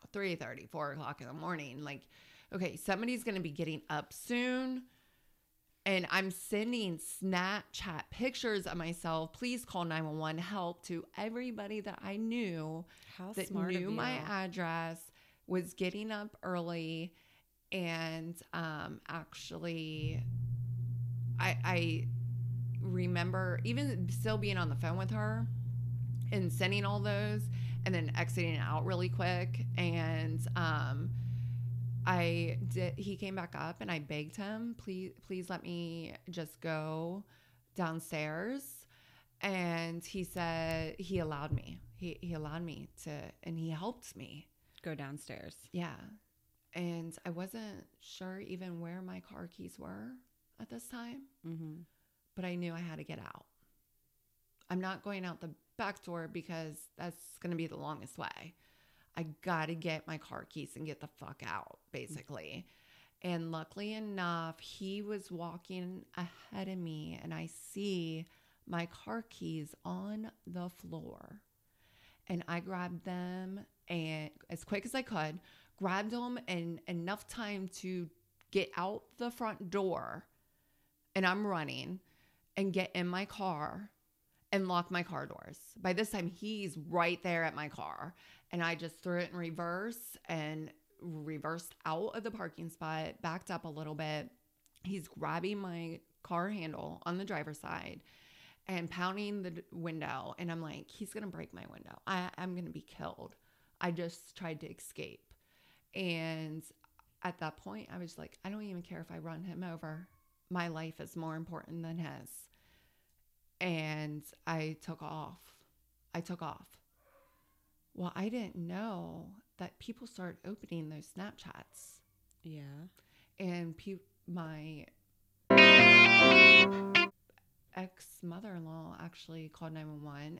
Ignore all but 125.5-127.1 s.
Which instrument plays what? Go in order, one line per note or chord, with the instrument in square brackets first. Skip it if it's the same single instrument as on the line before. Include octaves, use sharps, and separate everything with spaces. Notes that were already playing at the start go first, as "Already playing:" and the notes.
Already playing: [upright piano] A#2 G3 C4 E4
[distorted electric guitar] D#4
[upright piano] A#2 [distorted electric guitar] F4
[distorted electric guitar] G4
[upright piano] G3 C4 E4
[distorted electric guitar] F#4
[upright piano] G3
[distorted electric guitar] F4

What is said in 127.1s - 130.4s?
ex mother in law actually called 911,